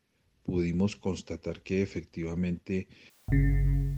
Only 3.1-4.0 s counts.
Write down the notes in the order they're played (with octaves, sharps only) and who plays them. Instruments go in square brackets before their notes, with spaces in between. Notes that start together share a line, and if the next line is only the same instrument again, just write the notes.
[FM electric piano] G1 C#3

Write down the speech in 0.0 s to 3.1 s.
pudimos constatar que efectivamente